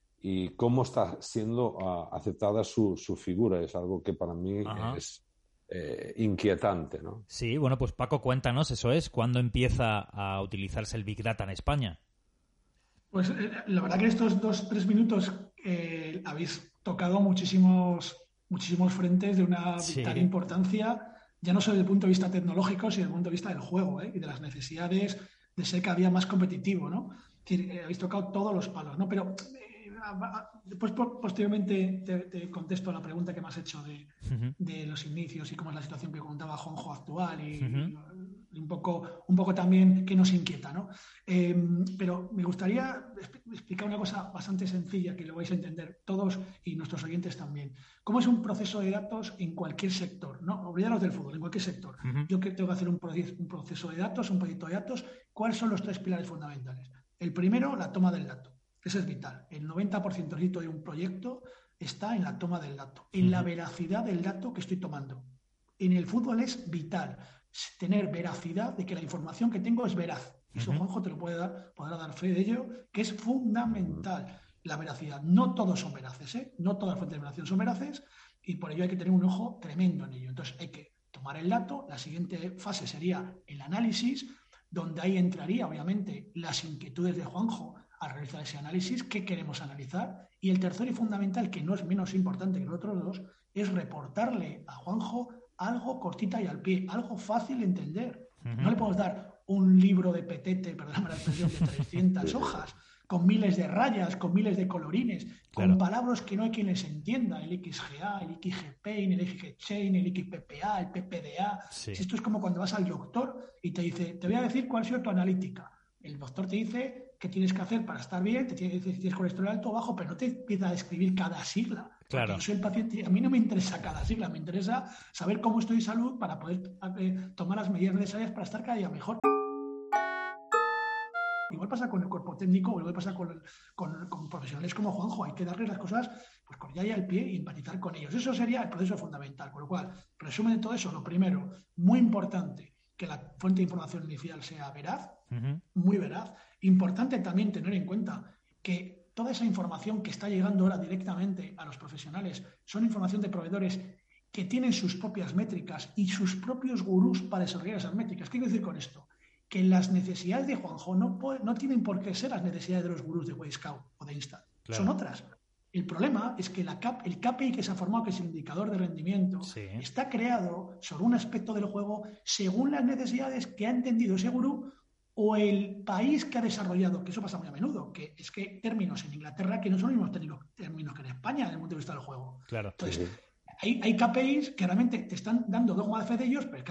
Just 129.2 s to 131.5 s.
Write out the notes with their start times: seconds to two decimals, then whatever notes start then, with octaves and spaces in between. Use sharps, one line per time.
129.24 C#4 G#4 A5
129.93 F#4 E5 G#5
130.52 A#4 A5 E6
131.14 F5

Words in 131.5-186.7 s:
Igual pasa con el cuerpo técnico o igual pasa con, con, profesionales como Juanjo. Hay que darle las cosas pues, con ya y al pie y empatizar con ellos. Eso sería el proceso fundamental. Con lo cual, resumen de todo eso, lo primero, muy importante, que la fuente de información inicial sea veraz, muy veraz. Importante también tener en cuenta que toda esa información que está llegando ahora directamente a los profesionales son información de proveedores que tienen sus propias métricas y sus propios gurús para desarrollar esas métricas. ¿Qué quiero decir con esto? Que las necesidades de Juanjo no, no tienen por qué ser las necesidades de los gurús de Wayscout o de Insta. Son otras. El problema es que la cap, el KPI que se ha formado, que es el indicador de rendimiento, está creado sobre un aspecto del juego según las necesidades que ha entendido ese gurú o el país que ha desarrollado, que eso pasa muy a menudo, que es que términos en Inglaterra que no son los mismos términos que en España desde el punto de vista del juego. Claro. Entonces, hay, hay KPIs que realmente te están dando dogma de fe de ellos, pero que